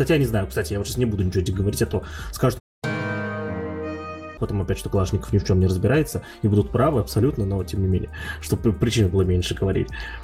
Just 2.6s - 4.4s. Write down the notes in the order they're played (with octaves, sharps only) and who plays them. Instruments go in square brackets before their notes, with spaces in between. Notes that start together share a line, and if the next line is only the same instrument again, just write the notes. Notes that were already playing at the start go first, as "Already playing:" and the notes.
[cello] G#2 E3 [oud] D#3
[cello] F2
D#5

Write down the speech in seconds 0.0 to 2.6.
Хотя я не знаю, кстати, я вот сейчас не буду ничего говорить, а то скажут